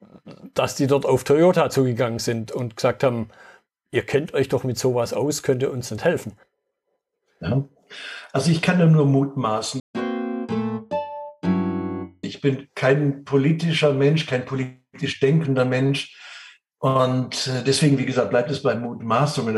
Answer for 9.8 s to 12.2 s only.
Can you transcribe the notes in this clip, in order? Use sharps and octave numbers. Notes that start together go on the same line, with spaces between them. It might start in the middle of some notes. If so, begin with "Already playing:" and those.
A#3 C4 F#4 A4 B4 C5
A#2 A3 A4
D5 A5
G2 F#3 C#4 E4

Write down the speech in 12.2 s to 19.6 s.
Ich bin kein politischer Mensch, kein politisch denkender Mensch. Und äh, deswegen, wie gesagt, bleibt es bei Mutmaßungen.